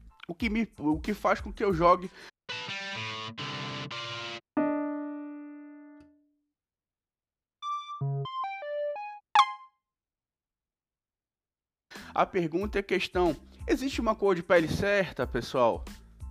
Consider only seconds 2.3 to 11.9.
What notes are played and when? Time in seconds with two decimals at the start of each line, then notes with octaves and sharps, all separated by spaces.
2.50 B4 A5
2.69 G3
2.95 A2
3.39 C2 D3
3.91 F4 D5
4.57 D4 D#5
7.62 D6
8.01 C#3
8.25 C6
8.44 G5
8.62 D5
8.96 G#5
9.35 G#5 C6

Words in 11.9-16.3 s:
a pergunta e a questão: existe uma cor de pele certa, pessoal?